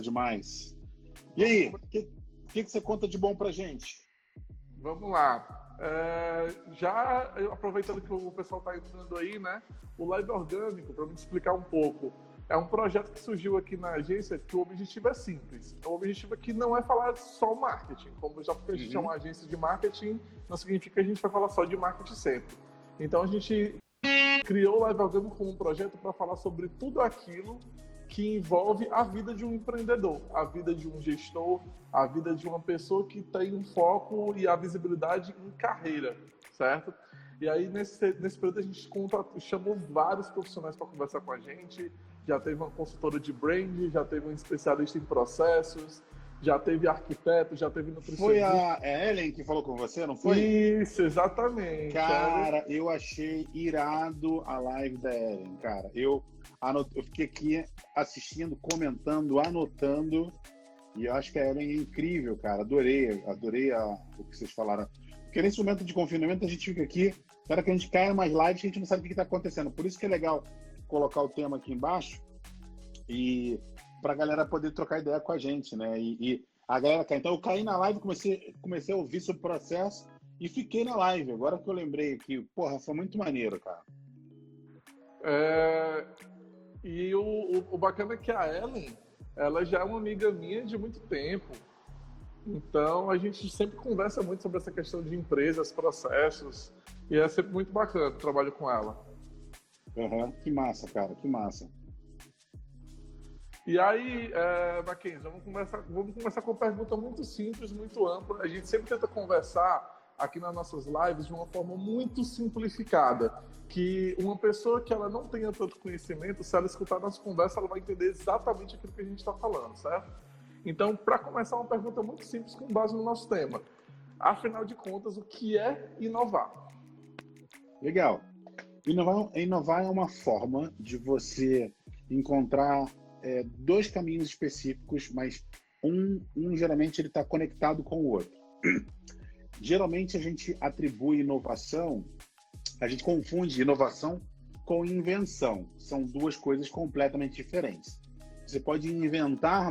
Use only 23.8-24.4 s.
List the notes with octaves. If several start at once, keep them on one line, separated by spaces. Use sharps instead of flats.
C#4